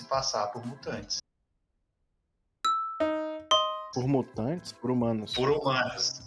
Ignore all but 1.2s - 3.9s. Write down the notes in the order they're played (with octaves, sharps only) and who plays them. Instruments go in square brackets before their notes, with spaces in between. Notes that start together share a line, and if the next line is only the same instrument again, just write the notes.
[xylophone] E6
[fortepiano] D#4
[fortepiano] D#5 [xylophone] C6